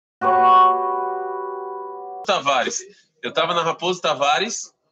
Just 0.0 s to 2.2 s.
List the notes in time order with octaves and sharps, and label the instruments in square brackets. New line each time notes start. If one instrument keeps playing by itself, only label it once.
[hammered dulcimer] F#4 G4 B4 C#5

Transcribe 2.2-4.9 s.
Tavares. Eu tava na Raposo Tavares